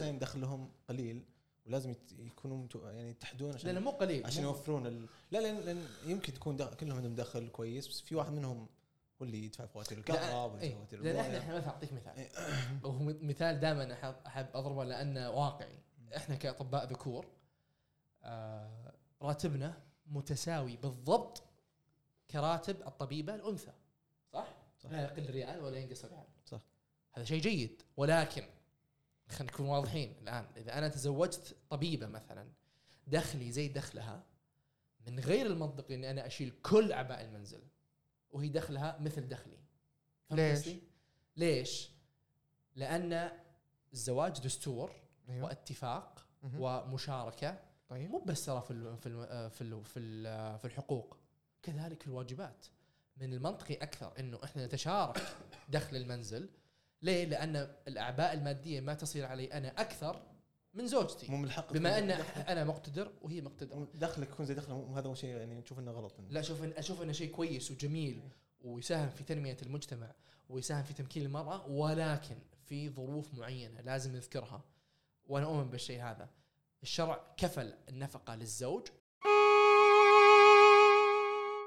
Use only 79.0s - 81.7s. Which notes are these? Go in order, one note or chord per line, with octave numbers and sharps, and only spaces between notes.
G#4 C#6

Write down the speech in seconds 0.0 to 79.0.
شخصين دخلهم قليل ولازم يت- يكونوا يعني يتحدون عشان لأنه مو قليل. عشان مو- يوفرون ال... لا لأن لأن يمكن تكون دخل كلهم عندهم دخل كويس بس في واحد منهم هو اللي يدفع فواتير الكهرباء إيه، وفواتير لأن إحنا إحنا مثلا اعطيك مثال. إيه. وهو مثال دائما احب أحب أضربه لأنه واقعي. إحنا كأطباء ذكور آه راتبنا متساوي بالضبط كراتب الطبيبة الأنثى صح؟ صح. لا يقل ريال ولا ينقص ريال صح. هذا شيء جيد ولكن خلينا نكون واضحين الآن إذا أنا تزوجت طبيبة مثلا دخلي زي دخلها من غير المنطقي إني أنا أشيل كل أعباء المنزل وهي دخلها مثل دخلي ليش؟ ليش؟ لأن الزواج دستور أيوه واتفاق مهم. ومشاركة طيب مو بس ترى في ال- في ال- في ال- في ال- في الحقوق كذلك الواجبات. من المنطقي أكثر إنه إحنا نتشارك دخل المنزل. ليه؟ لأن الأعباء المادية ما تصير علي أنا أكثر من زوجتي. مو من بما أن أنا مقتدر وهي مقتدرة. دخلك يكون زي دخله هذا هو شيء يعني نشوف إنه غلط. لا أشوف إن أشوف إنه شيء كويس وجميل ويساهم في تنمية المجتمع ويساهم في تمكين المرأة ولكن في ظروف معينة لازم نذكرها. وأنا أؤمن بالشيء هذا. الشرع كفل النفقة للزوج.